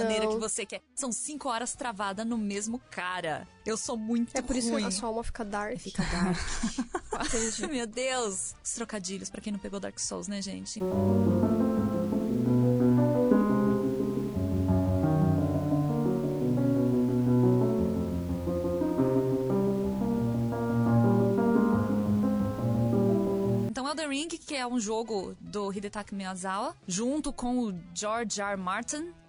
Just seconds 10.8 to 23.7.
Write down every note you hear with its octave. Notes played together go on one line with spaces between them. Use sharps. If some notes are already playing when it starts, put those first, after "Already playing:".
Already playing: F#3
G2
A#3
F3
A3
C4
G#2
F3
A3
B2
B2
B3
B2
D4
B3
G#3
C3
C3
C3
G#3
G#3
F#2
F#2
F#2
F#2
D#3
F#2
D3
D3
D3
A#3
F#3
D3
B2
C#4
B2
B2
B2
B2
F#3
A3
F2
F2
F2
F2
F3
F3
D#4
C3
C3
C3
G3
G3
C2
A#3
A#2
A#2
A#3
A#2
A#2
G3
G3
A#3
G#3
G#2
G#3
G#2
C4
G#2
A#2
A#2
G3
E4
G3
A#2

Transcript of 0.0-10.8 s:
maneira que você quer. São 5 horas travada no mesmo cara. Eu sou muito É por isso que ruim. a sua alma fica dark. Fica dark. Meu Deus! Os trocadilhos, pra quem não pegou Dark Souls, né, gente?